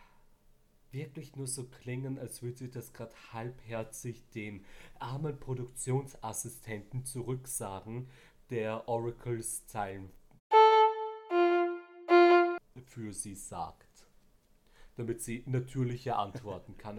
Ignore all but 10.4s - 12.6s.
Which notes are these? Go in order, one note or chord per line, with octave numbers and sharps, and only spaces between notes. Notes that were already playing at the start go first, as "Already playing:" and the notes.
A4
F4
F4